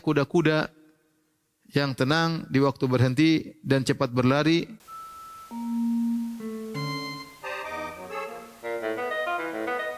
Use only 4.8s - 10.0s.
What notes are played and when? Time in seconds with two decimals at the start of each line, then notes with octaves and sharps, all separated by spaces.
4.88 E6
5.51 A#3
6.40 A3
6.75 D3 C#4 C6
7.43 G4 C5 D5 A5 A#5 D#6
7.64 E2 D#4 D#5 D6
7.95 F#2 F#3
8.10 G#4 A4 C#5 E6
8.28 F3 A#3
8.63 A#2
8.82 A2
8.97 B3
9.11 D#5
9.26 F4
9.38 E3
9.53 A2
9.67 B3
9.79 D#5